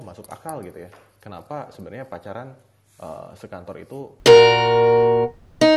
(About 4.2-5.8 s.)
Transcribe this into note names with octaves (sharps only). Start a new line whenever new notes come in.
A#2 F#4 A#4
D#4